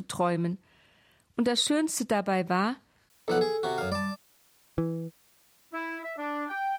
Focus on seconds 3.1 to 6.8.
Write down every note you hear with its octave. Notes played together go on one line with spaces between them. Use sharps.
B1 F3 A4 F#5
G#4
C3 F#4
F#2 F5
G3 D5 A5
E3
E4
E5
D4
G5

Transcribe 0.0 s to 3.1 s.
träumen. Und das Schönste dabei war,